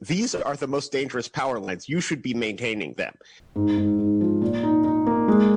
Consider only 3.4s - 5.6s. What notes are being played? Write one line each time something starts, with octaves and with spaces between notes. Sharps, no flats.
G#2
G#2
G#2
F3
A#2
D#4
D#4
A#3
G#3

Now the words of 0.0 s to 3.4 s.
These are the most dangerous power lines. You should be maintaining them."